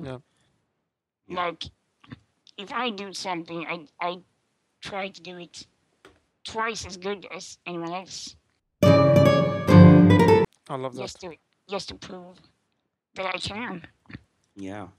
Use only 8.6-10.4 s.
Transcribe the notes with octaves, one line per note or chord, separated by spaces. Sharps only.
D2 C#3 E3 D5
D5
C#5
G2 D3 F3 C5
B4
A#4
A4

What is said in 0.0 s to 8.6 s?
Yeah. Like, if I do something, I I try to do it twice as good as anyone else,